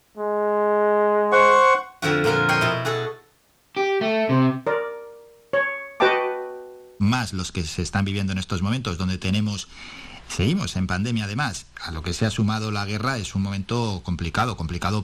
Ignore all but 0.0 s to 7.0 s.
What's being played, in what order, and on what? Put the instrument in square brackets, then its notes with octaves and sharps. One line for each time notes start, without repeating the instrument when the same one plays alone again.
[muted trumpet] G#3
[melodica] C5 F#5 C#6
[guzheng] F2 D3 F3 F#4
A#2 D3 A#3 A#4 C6
A#4 C#5 D#5 G5 C6
B2 E4
F#4 G#4 A4
[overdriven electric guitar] G4
A3
C3
[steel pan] A#4 D5
C#5
F#4 B4 D#5 G5 A5 D6